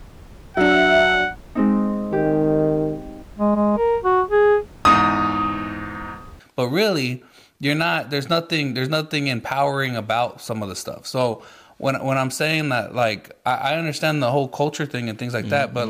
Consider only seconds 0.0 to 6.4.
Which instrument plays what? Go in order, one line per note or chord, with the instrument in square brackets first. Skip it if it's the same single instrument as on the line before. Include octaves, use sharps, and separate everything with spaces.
[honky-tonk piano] F#3 D4 [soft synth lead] E5 [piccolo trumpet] F#5
[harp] G#3 C4 D#4
[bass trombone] D#3 [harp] G4
[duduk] G#3
G#3
A#4
F#4
G#4
[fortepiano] E2 G#2 D#4 [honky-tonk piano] D#6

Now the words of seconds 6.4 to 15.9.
But really, you're not there's nothing there's nothing empowering about some of the stuff so when when i'm saying that like i, I understand the whole culture thing and things like that but mm-hmm.